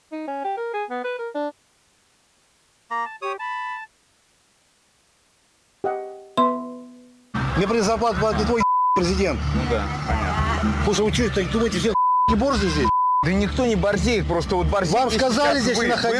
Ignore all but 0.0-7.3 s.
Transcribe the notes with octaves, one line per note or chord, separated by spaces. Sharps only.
D#4
C#4
G4
A#4
G#4
B3
B4
A#4
D4
A#3 A#5
A5
G4 C#5 D#6
A5 B5
G4 D#5 F#5
B3 B4 E5 C6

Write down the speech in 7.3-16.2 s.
Мне при зарплату не твой президент. Ну да, понятно. Слушай, вы что, думаете, все не борзы здесь? Да никто не борзеет, просто вот борзеет. Вам сказали здесь вы, находиться.